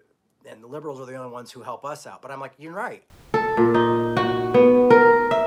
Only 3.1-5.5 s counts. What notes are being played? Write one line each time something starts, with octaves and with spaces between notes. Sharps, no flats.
A4
A#2
D#4
F#4
B3
A#4
E5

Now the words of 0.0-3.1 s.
And the liberals are the only ones who help us out. But I'm like, you're right.